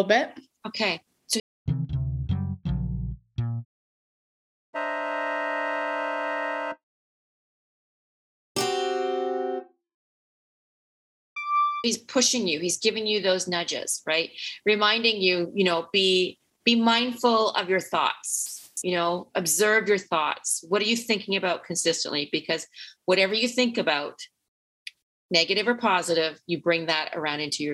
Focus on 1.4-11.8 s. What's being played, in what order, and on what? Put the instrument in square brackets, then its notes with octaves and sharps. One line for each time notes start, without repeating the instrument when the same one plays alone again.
[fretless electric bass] C3 D#3 E3 C4
D2 C3
F#2 C#3 F#3 G3
A#1 C#3 F3 F#3
A#2
[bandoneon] D4 C5 D#5 E5 A#5
[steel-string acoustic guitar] C4 F#4 G4
[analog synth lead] D6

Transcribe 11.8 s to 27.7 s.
he's pushing you. He's giving you those nudges, right? Reminding you, you know, be be mindful of your thoughts. You know, observe your thoughts. What are you thinking about consistently? Because whatever you think about, negative or positive, you bring that around into your